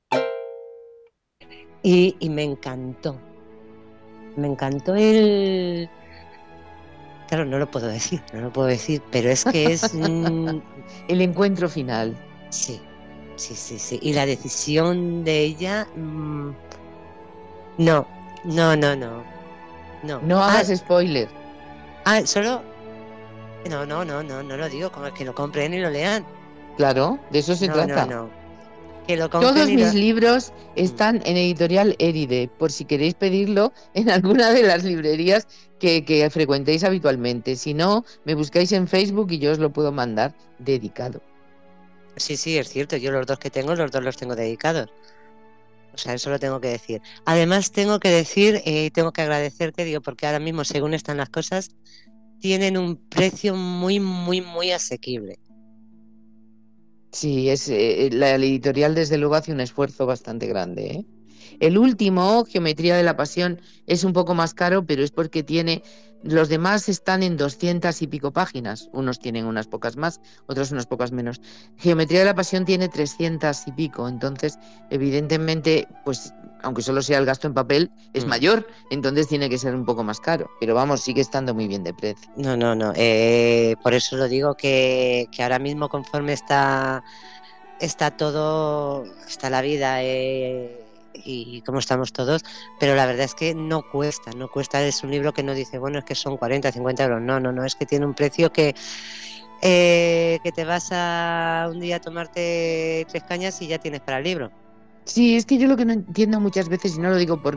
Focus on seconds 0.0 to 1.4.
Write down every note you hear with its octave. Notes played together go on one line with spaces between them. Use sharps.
A#4 C5 D#5 E5 G5 A5